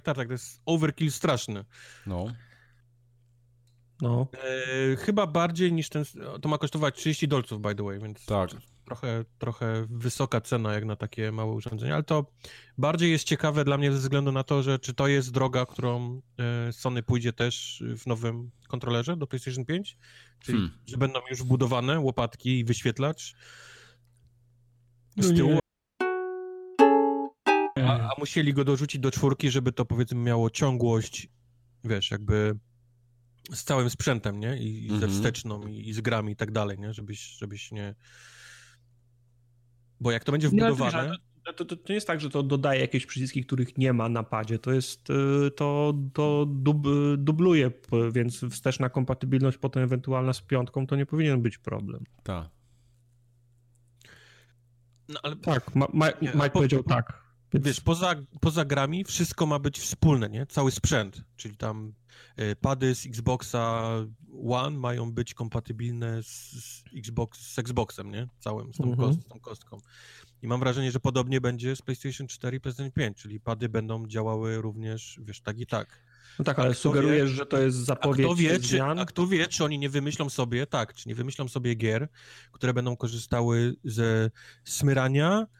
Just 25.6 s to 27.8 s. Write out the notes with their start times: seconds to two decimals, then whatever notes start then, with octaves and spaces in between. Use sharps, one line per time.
26.00 F#4
26.79 C#4 G#4 A4
27.46 D#4 G4 G#5